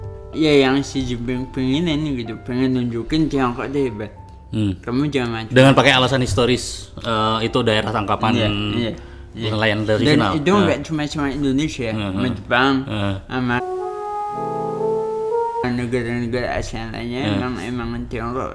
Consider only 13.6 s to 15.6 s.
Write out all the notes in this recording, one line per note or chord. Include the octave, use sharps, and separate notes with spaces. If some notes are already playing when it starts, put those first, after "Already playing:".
Already playing: F#4
G#4
C3 E3 A3
A4
A#4